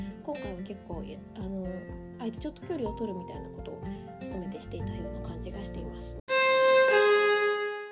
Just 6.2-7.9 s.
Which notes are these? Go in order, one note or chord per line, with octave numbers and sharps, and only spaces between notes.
C5
G#4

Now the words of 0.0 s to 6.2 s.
今回は結構あのあえてちょっと距離を取るみたいなことを努めてしていたような感じがしています。